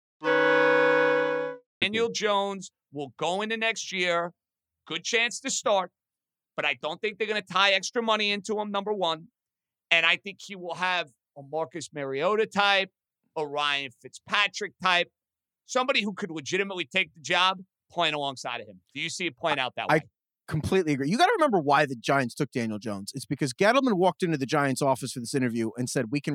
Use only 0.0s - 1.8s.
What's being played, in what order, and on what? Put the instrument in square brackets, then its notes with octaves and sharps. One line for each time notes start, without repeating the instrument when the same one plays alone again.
[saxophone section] D#3 C#4 B4